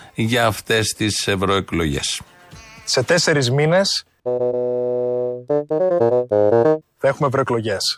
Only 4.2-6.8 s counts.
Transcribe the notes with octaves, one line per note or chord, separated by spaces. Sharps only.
B2
B2
B2
D3
D#3
F#3
F3
A#2
B2
G#2
A#2
D#3